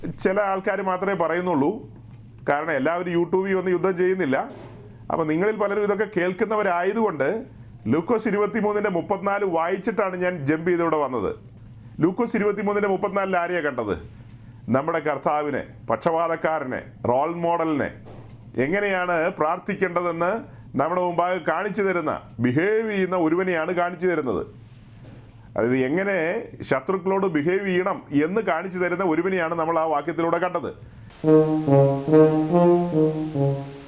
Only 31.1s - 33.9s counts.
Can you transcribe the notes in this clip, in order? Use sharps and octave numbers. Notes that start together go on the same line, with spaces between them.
D#3
C#3
D#3
F3
D#3
C#3